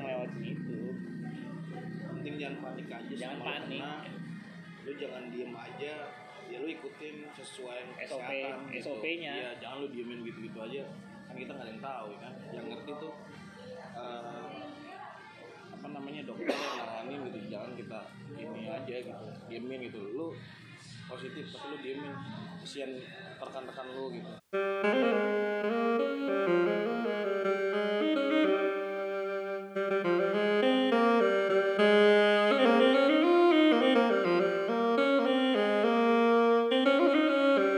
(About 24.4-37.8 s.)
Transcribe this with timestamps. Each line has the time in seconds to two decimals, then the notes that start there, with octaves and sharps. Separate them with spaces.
24.54 G3
24.84 G#3
24.93 C4
25.03 A#3
25.12 G#3
25.63 G#3
25.70 A#3
25.99 C#4
26.28 G3
26.47 F3
26.66 G#3
26.86 A#3
27.05 G#3
27.24 G3
27.44 G3
27.73 G#3
28.02 D#4
28.16 C#4
28.30 D#4
28.45 G3
29.76 G3
29.90 G3
30.04 F3
30.19 G3
30.34 G#3
30.62 C4
30.92 A#3
31.20 G3
31.49 G3
31.78 G#3
32.52 C#4
32.59 C4
32.65 A#3
32.80 C4
32.94 C#4
33.09 D#4
33.23 F4
33.52 D#4
33.72 A#3
33.82 C4
33.95 A#3
34.10 G3
34.24 F3
34.40 G3
34.69 A#3
34.97 C#4
35.19 A#3
35.26 C4
35.55 G#3
35.84 A#3
36.71 C4
36.86 C#4
36.99 F4
37.07 C#4
37.14 D#4
37.29 C#4
37.58 G3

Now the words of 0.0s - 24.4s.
ngelewatin itu penting jangan panik aja Jangan sama lu panik. kena. lu jangan diem aja ya lu ikutin sesuai SOP gitu. SOP-nya. Iya, jangan lu diemin gitu-gitu aja kan kita nggak ada yang tahu ya kan yang ngerti tuh eh, apa namanya dokter yang nanganin gitu jangan kita ini aja gitu diemin gitu lu positif tapi lu diemin kesian rekan-rekan lu gitu